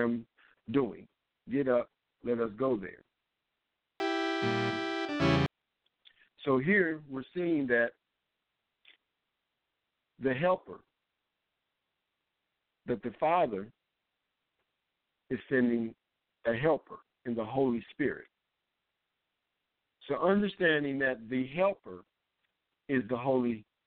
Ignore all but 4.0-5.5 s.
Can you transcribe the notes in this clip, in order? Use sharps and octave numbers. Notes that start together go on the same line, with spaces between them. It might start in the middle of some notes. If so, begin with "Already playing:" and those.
Already playing: E4 G4
A#2 G3
D4
E2 C#3 G3 C#4 E4